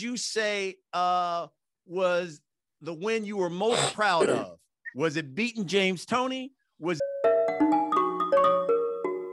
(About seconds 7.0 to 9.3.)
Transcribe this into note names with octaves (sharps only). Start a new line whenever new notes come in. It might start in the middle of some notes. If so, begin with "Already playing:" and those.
Already playing: C#5
A#4 E5
F#5
D#4
G#5
D#6
F#4 C#6
D#6
C#5 C#6
D#6
A#4
F#4